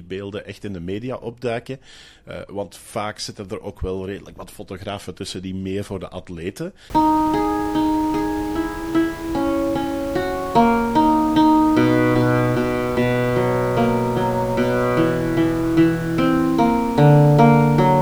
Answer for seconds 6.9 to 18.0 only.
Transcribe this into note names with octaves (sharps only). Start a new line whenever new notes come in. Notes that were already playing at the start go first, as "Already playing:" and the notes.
D#4
G#4
D#4
G#4
E4
E4
C#4
C#4
F#4
A#3
D#4
D#4
B2
B2
B2
B2
F#3
A#3
F#3
B2
E3
E3
E3
C4
A#3
D3
A#3
F#3